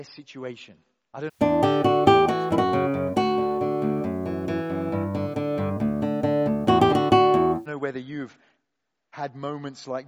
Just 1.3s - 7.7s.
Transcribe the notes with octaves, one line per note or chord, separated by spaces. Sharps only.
E2 D4
D3 G4
D3 F#4
E2 G4
E3 F#4
F#2 E4
F#4
C#3
F#2
D2 F#4
D3
D3
D2
F#2
E3
E3
F#2
G2
D3
D3
G2
D2
D3
D3
D2
E2 F#4
G4
D3 F#4
D3 F#4
E2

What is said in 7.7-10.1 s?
know whether you've had moments like